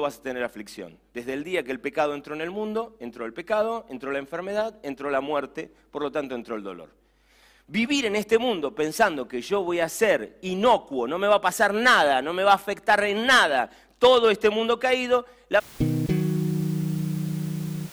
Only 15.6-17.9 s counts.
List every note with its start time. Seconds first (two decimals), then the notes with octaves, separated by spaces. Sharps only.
15.80 B2 D#3
16.09 D#3 F#3